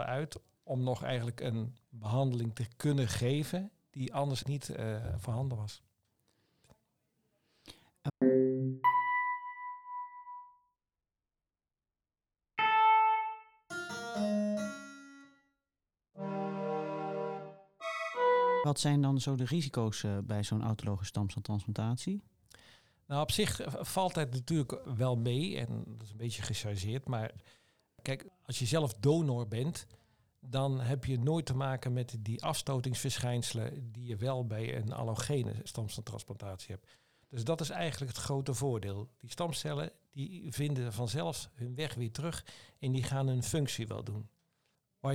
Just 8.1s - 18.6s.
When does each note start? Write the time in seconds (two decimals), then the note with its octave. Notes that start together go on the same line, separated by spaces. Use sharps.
8.22 C3
8.84 B5
12.59 A4
13.70 F4
13.90 A#3
14.15 G#3
14.57 C#4
16.17 D#3 G3
17.81 E5 C#6 D#6
18.16 F#3 B4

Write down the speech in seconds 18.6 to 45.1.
wat zijn dan zo de risico's uh, bij zo'n autologe stamceltransplantatie? Nou, op zich valt het natuurlijk wel mee en dat is een beetje gechargeerd, maar kijk, als je zelf donor bent, dan heb je nooit te maken met die afstotingsverschijnselen die je wel bij een allogene stamceltransplantatie hebt. Dus dat is eigenlijk het grote voordeel. Die stamcellen die vinden vanzelf hun weg weer terug en die gaan hun functie wel doen. Waar